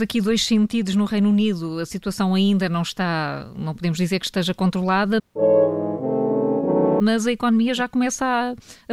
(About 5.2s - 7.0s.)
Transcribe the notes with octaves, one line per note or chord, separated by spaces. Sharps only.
G#2 E3 G#3 A4 C#5
C3 D#3 A3 C4
C#4
E2 D#3 F#3 A3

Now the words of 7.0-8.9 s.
mas a economia já começa a,